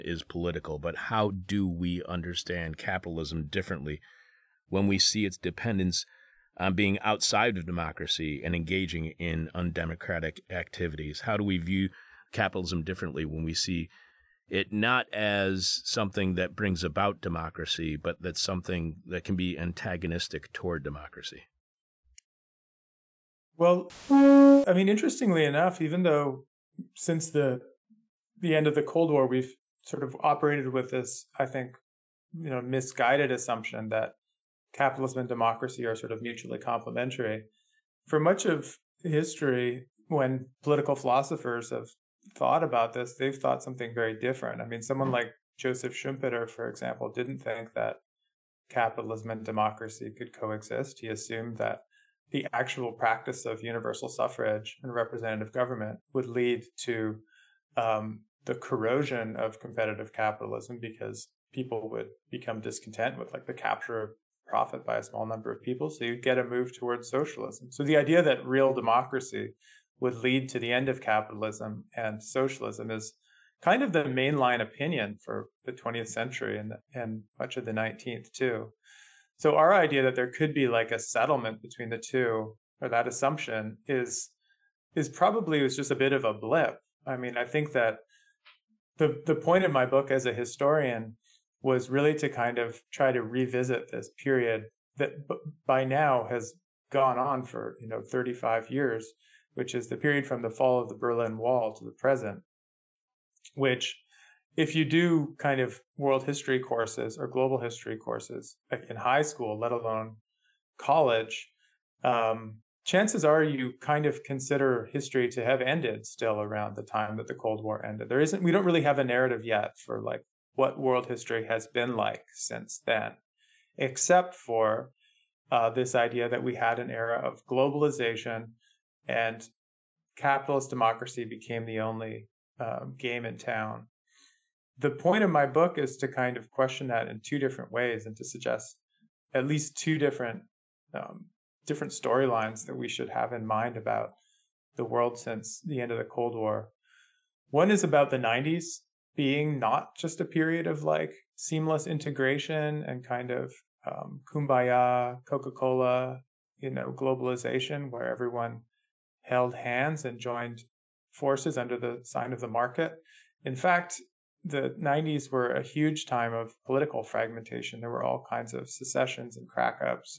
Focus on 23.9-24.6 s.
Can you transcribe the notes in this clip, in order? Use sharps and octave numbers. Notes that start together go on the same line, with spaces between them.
C#4